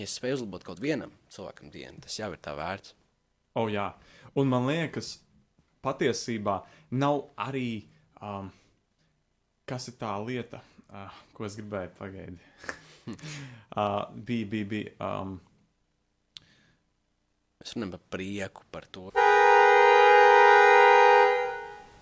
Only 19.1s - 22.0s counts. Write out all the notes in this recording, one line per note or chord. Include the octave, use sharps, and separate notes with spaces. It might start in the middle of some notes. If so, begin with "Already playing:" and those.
G#4 A#4 B4 G5 A#5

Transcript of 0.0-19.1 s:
Ja es spēju uzlabot kaut vienam cilvēkam dienu, tas jau ir tā vērts. O, oh, jā, un man liekas, patiesībā nav arī. Um, kas ir tā lieta, uh, ko es gribēju pagaidīt? uh, bija, bija, bija. Um, Es runāju par prieku, par to.